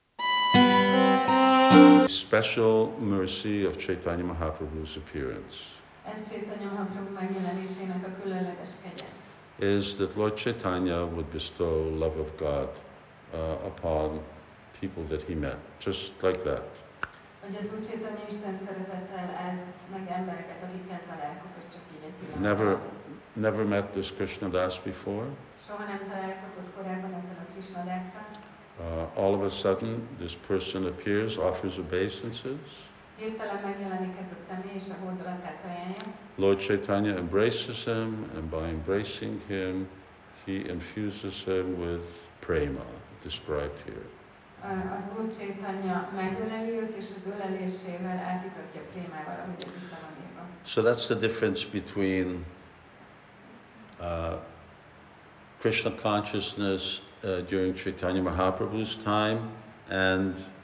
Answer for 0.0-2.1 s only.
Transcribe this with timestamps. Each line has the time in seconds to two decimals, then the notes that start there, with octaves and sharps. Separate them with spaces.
0.21 B5
0.54 G3 B3
0.90 C4
1.28 C4 A#5
1.70 F#3 D4 A#4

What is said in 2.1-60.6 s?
special mercy of Chaitanya Mahaprabhu's appearance, Ez Chaitanya Mahaprabhu megjelenésének a különleges kegye. is that Lord Chaitanya would bestow love of God uh, upon people that he met, just like that. Hogy az Úr Chaitanya Isten szeretettel áldott meg embereket, akikkel találkozott csak így egy pillanat Never. Never met this Krishna Das before. Soha nem találkozott korábban ezzel a. Uh, all of a sudden, this person appears, offers obeisances, Hirtelen megjelenik ez a személy, és a ajánlja. Lord Chaitanya embraces him, and by embracing him, he infuses him with prema, described here. Az Úr Chaitanya megöleli őt, és az ölelésével átítatja prémával, ahogy ez itt le van. So that's the difference between uh, Krishna consciousness uh, during Chaitanya Mahaprabhu's time and